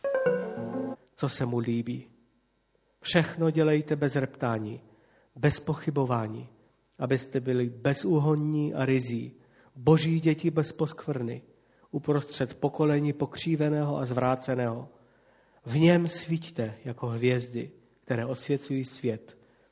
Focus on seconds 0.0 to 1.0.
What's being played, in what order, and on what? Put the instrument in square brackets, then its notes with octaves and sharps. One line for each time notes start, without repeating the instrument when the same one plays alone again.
[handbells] C#5
C5
[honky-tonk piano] F#3 [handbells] B4
[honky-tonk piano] A3
A#2
C4